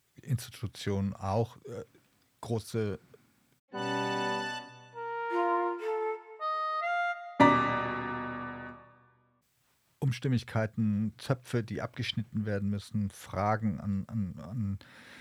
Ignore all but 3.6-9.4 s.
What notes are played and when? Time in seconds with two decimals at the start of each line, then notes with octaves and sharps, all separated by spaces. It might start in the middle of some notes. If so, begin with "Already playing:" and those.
3.74 B2 G3 B3 C#4 A5 F#6
4.95 A#4
5.31 F4
5.79 A4
6.41 D#5
6.82 F5
7.40 D#1 B2 D5 A#5 B6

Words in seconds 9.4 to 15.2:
Umstimmigkeiten, Zöpfe, die abgeschnitten werden müssen, Fragen an, an, an